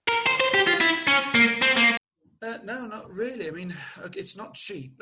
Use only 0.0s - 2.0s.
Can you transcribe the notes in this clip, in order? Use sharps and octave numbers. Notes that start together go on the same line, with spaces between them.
A#4
C5
C5
G4
F4
E4
C#4
A#3
C4
A#3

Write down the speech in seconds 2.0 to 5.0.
Uh, no, not really. I mean, it's not cheap.